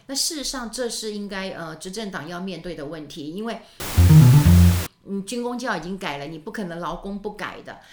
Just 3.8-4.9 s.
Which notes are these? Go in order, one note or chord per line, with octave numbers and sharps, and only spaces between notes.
F2
D#3
B2
D3
F2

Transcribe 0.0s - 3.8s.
那事实上这是应该呃执政党要面对的问题，因为。